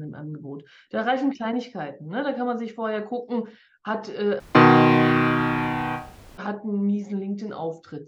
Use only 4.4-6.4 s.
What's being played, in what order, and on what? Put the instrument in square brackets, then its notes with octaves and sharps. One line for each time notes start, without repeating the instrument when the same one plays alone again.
[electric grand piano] B2 D#3 C6